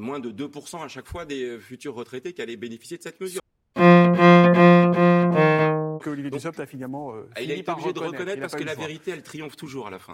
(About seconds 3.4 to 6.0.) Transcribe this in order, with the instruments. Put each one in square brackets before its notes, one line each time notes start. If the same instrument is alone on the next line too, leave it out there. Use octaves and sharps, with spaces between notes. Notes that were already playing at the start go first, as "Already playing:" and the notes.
[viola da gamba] F3
F3
F3
F3
D#3